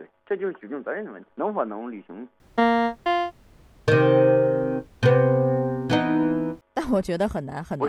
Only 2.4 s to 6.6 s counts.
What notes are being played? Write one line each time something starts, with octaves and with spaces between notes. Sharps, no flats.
A#3
F4
C3 D#3
C3 B3
E3 B3 D#4